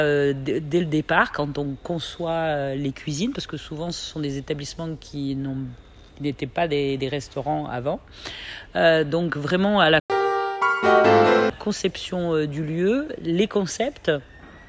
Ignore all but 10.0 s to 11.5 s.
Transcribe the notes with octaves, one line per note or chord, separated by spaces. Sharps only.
G4 A#4
B5 C#6 F6
A3 F#4 G4 D#5 F#5
G#2 A3 C4 F4 A4 E7
A3 C4 B4 C5